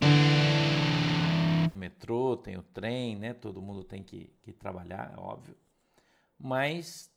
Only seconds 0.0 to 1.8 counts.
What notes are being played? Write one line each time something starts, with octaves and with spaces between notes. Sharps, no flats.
D3 E3 D4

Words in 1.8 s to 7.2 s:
metrô, tem o trem, né? Todo mundo tem que, que trabalhar, é óbvio. Mas